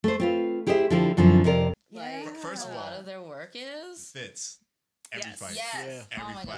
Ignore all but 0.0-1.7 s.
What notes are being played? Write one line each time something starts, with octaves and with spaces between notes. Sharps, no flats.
A3 C5
C4 F4 B4
E4 G4 G#4 C5 D5 E5
D3 F3 E4 G4 C5
F#2 D3 F3 C4 E4
F2 C3 A#4 D5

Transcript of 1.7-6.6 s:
like Yeah. First of a lot all- of their work is Fits every Yes. fight. yes Yeah. oh Every my fight.